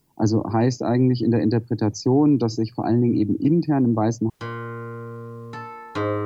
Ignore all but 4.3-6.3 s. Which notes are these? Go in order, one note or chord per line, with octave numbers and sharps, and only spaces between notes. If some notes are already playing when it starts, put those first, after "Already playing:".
A#2
A4
G#2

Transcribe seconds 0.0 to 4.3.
Also heißt eigentlich in der Interpretation, dass sich vor allen Dingen eben intern im Weißen